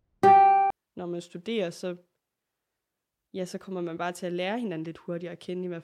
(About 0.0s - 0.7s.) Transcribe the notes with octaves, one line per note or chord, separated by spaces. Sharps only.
G4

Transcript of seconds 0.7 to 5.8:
når man studerer, så, ja, så kommer man bare til at lære hinanden lidt hurtigere at kende, i hvert